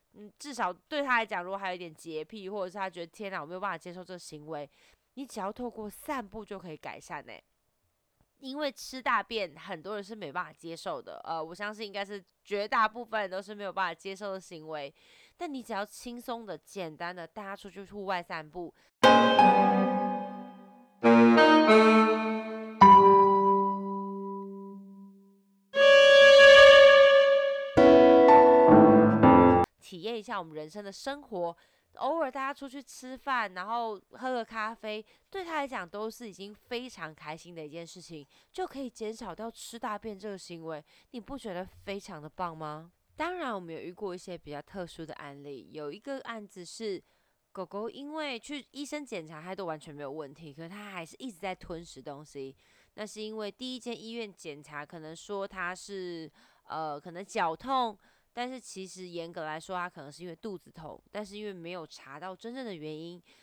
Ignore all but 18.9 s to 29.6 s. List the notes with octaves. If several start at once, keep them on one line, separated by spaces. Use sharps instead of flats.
A#2 G#3 C#4 C5 G#5
G3 B3 G#5
A#2
D#4
A3
G3 G4 B5
C#5 D5
B3 C#4 E4
A5
G#1 A2
F2